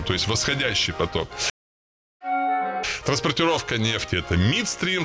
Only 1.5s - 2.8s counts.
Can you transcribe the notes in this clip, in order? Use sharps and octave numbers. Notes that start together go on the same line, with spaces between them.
C#4 F#5 F6
A4
F2 G3 C4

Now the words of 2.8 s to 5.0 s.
Транспортировка нефти– это мидстрим,